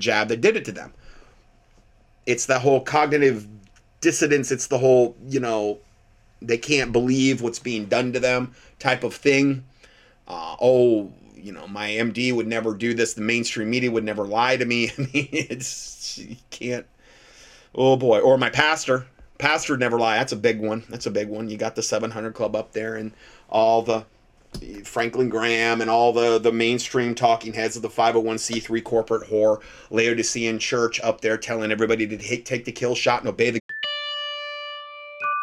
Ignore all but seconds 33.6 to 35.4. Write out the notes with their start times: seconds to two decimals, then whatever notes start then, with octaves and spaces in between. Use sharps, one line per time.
33.69 A6
33.84 D5
35.20 D6 F#6 D#7